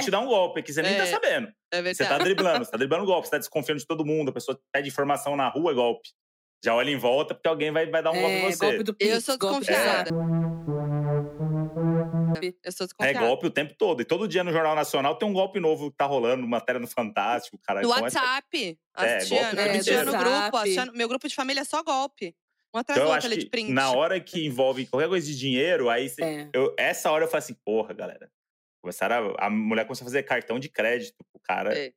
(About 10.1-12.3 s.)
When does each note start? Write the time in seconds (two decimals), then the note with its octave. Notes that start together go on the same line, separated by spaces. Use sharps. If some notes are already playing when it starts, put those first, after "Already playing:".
Already playing: E3
10.67 D3
11.39 D#3
11.76 E3
12.13 E3